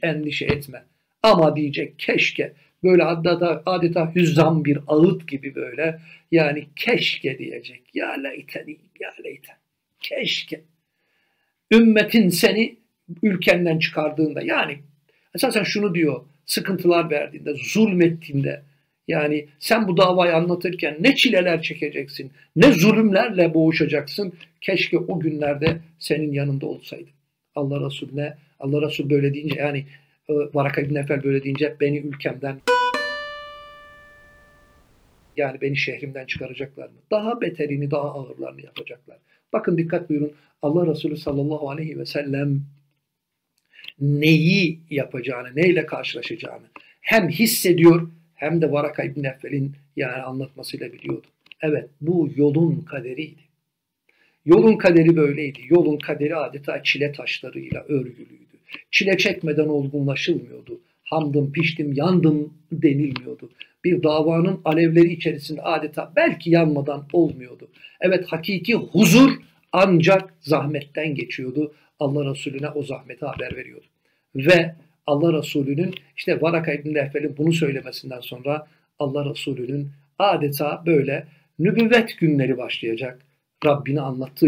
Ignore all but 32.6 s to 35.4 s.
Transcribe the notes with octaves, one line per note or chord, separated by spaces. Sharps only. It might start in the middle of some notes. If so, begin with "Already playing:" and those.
B4
D5